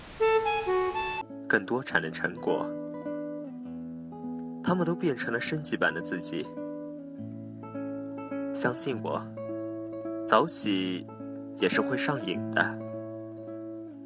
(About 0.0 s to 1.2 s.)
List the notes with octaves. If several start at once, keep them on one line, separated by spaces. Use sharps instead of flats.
A4
G#5
F#4
A5